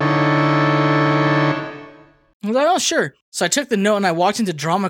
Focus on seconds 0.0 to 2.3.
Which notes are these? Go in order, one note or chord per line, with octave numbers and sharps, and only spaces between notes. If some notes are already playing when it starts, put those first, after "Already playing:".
D3 D#4 E4 A4 C#5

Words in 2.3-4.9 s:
I was like, "Oh, sure." So I took the note and I walked into drama